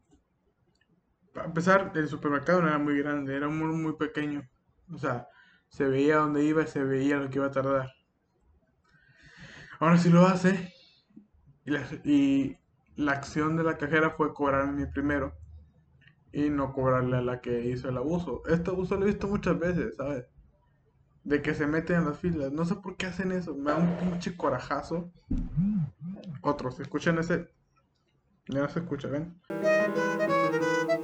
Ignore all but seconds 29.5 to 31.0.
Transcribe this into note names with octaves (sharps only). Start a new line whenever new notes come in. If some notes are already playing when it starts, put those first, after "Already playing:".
Already playing: D#3 E3 G3
G3 D#5
G#3
G3
E3 B4
D#5
E3 C#5
D#3
A#4
D#3 B4
E5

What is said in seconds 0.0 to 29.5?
Para empezar, el supermercado no era muy grande, era muy, muy pequeño. O sea, se veía dónde iba y se veía lo que iba a tardar. Ahora sí lo hace. Y la, y la acción de la cajera fue cobrarme primero. Y no cobrarle a la que hizo el abuso. Este abuso lo he visto muchas veces, ¿sabes? De que se meten en las filas. No sé por qué hacen eso. Me da un pinche corajazo. Otros, escuchan ese. Ya no se escucha, ¿ven?